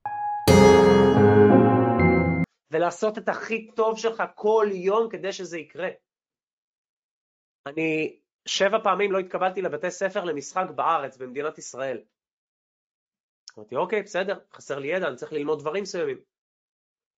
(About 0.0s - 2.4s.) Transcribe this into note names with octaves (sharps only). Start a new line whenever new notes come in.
G#5
C2 F2 C4 G#4 A4
G#2 G#3
A#2 F#3 C4
F2 E3 C7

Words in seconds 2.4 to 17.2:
ולעשות את הכי טוב שלך כל יום כדי שזה יקרה. אני שבע פעמים לא התקבלתי לבתי ספר למשחק בארץ, במדינת ישראל. אמרתי, אוקיי, בסדר, חסר לי ידע, אני צריך ללמוד דברים מסוימים.